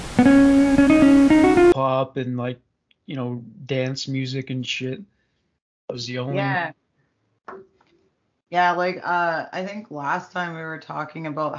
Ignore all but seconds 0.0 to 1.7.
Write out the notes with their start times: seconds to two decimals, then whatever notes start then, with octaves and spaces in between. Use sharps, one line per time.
0.19 B3
0.26 C#4
0.78 C#4
0.90 D#4
1.02 C#4
1.30 D#4
1.44 F#4
1.57 F4